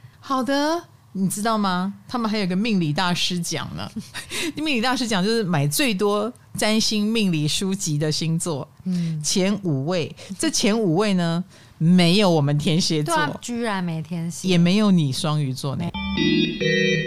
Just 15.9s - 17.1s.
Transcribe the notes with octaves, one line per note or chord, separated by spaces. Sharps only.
D2 G3 A5
E3 G#3 A#3 D4 D#4 F4
D#3 E3 G3 F#4 A#4 B4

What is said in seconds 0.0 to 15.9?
好的，你知道吗？他们还有个命理大师奖呢。命理大师奖就是买最多占星命理书籍的星座，嗯，前五位。这前五位呢？没有我们天蝎座，啊，居然没天蝎，也没有你双鱼座呢。